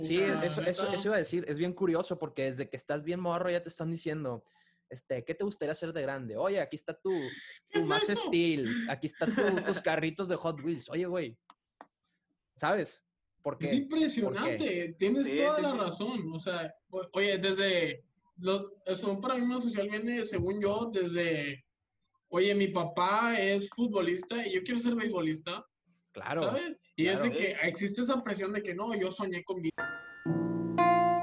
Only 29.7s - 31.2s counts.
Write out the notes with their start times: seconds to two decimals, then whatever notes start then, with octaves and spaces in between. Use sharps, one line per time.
29.78 F6 A6
30.26 A#1 E3
30.78 F4